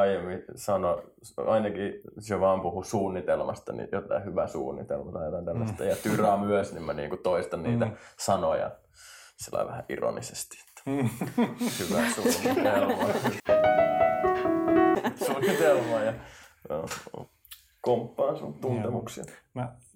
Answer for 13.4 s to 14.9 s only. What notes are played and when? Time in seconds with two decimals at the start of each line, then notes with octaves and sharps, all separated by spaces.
13.49 D#5
13.64 F#5
13.78 E5
14.00 E5
14.24 F#4
14.45 E4
14.68 E4
14.76 F#4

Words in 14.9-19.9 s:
suunnitelma ja joo, komppaan sun tuntemuksia. Joo. Mä